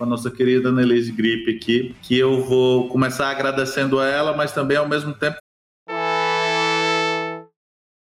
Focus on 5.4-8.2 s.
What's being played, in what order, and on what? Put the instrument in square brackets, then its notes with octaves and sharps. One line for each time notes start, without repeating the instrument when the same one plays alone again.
[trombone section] E3 [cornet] A4